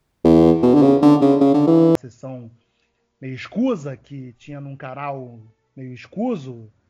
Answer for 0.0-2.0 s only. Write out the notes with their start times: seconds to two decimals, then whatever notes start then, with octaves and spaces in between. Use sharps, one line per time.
0.24 E2
0.63 B2
0.74 D3
0.82 C#3
1.02 D3
1.22 C#3
1.41 C#3
1.54 D3
1.67 E3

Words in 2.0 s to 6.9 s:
sessão meio escusa que tinha num canal meio escuso